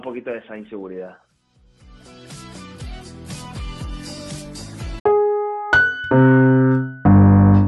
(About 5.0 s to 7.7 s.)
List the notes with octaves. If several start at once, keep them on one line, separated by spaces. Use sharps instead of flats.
G#4
F#6
C3
G1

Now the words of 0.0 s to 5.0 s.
un poquito de esa inseguridad.